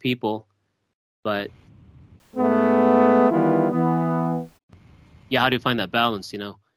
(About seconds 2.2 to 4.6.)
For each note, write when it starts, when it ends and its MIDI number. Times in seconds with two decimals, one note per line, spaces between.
2.36 3.27 44
2.36 3.27 56
2.36 3.27 57
2.36 3.27 59
3.31 3.69 51
3.31 3.69 52
3.31 3.69 55
3.31 3.69 59
3.31 3.69 64
3.31 3.69 65
3.71 4.40 52
3.71 4.40 59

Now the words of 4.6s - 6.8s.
yeah, how do you find that balance? You know,